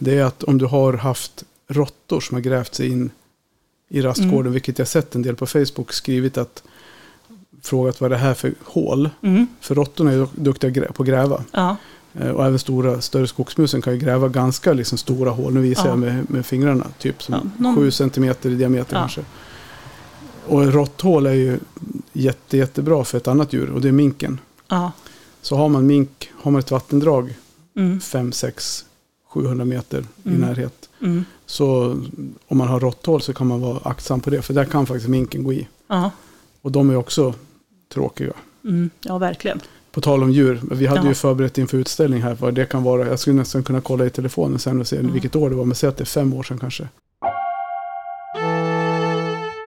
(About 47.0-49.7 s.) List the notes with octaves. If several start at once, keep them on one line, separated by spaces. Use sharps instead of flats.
F5 G5 C#6
E3 A4 A5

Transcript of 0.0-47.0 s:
Det är att om du har haft råttor som har grävt sig in i rastgården. Mm. Vilket jag sett en del på Facebook skrivit att frågat vad det här för hål. Mm. För råttorna är duktiga på att gräva. Ja, Eh, Och även stora, större skogsmusen kan ju gräva ganska liksom stora hål. Nu visar Ja. jag med, med fingrarna. Typ som Ja, någon- 7 centimeter i diameter Ja. kanske. Och ett råtthål är ju jätte, jättebra för ett annat djur. Och det är minken. Ja. Så har man mink, har man ett vattendrag Mm. 5, 6, 700 meter i Mm. närhet. Mm. Så om man har råtthål så kan man vara aktsam på det. För där kan faktiskt minken gå i. Ja. Och de är också tråkiga. Mm. ja, verkligen. På tal om djur, vi hade Ja. ju förberett inför utställning här vad det kan vara. Jag skulle nästan kunna kolla i telefonen sen och se Mm. vilket år det var. Men säg att det är fem år sedan kanske.